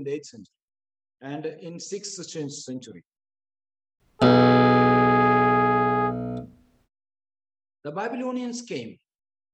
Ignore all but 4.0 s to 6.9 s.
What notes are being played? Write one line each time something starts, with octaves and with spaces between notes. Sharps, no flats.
B1 G#4